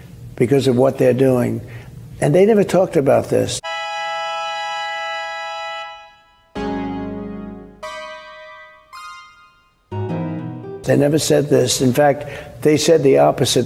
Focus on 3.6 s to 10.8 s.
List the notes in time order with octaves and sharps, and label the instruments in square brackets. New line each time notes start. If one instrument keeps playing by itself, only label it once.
[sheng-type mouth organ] E5 G#5 B5
[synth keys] G#1 F#3 G#3 C#4 G#4 D#5
D#5 B5 C#6 D6 G6 B6
C6 D#6 F6
[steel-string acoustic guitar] G#2 F#4 G#5 A#5
E3 B3 D#4 E4 A#4 C5
B2
G4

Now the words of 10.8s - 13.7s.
They never said this. In fact, they said the opposite.